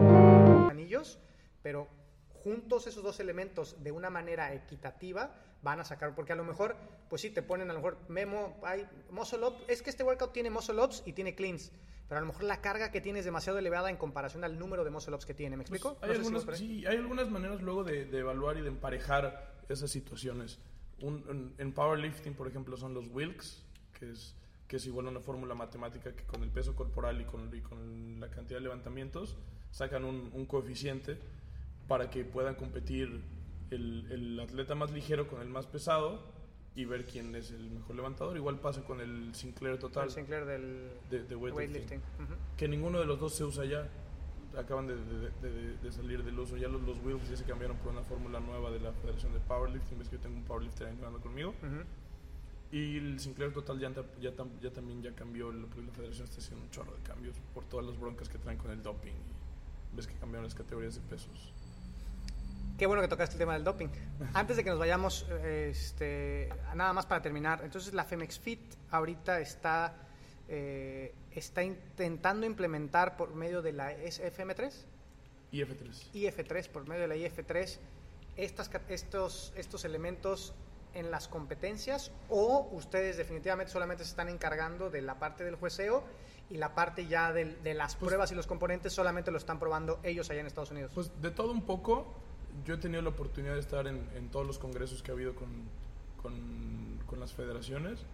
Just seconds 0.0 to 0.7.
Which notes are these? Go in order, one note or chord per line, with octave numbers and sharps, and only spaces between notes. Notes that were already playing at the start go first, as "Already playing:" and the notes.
Already playing: G#2 D#3 G3
F4
F#4
F4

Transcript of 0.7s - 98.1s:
anillos, pero juntos esos dos elementos de una manera equitativa van a sacar, porque a lo mejor, pues sí, te ponen a lo mejor Memo, hay muscle up, es que este workout tiene muscle ups y tiene cleans, pero a lo mejor la carga que tiene es demasiado elevada en comparación al número de muscle ups que tiene, ¿me Pues explico? hay, No sé si algunas, sí, hay algunas maneras luego de, de evaluar y de emparejar esas situaciones. Un- en, en powerlifting, por ejemplo, son los Wilks, que es, que es igual a una fórmula matemática que con el peso corporal y con, y con la cantidad de levantamientos sacan un, un coeficiente para que puedan competir el, el atleta más ligero con el más pesado y ver quién es el mejor levantador. Igual pasa con el Sinclair total el Sinclair del de, de weightlifting que ninguno de los dos se usa ya. Acaban de, de- de- de salir del uso. Ya los, los wheels ya se cambiaron por una fórmula nueva de la Federación de Powerlifting. Ves que yo tengo un powerlifter entrenando conmigo. Y el Sinclair Total ya, ta- ya, tam- ya también ya cambió. porque La Federación está haciendo un chorro de cambios por todas las broncas que traen con el doping. Ves que cambiaron las categorías de pesos. Qué bueno que tocaste el tema del doping. Antes de que nos vayamos, este, nada más para terminar. Entonces, la Femex Fit ahorita está, eh, está intentando implementar por medio de la FM3, Y F3. IF3, por medio de la IF3, estas, estos, estos elementos en las competencias o ustedes definitivamente solamente se están encargando de la parte del jueceo y la parte ya del- de las Pues- pruebas y los componentes solamente lo están probando ellos allá en Estados Unidos. Pues de todo un poco, yo he tenido la oportunidad de estar en, todos los congresos que ha habido con, con, las federaciones.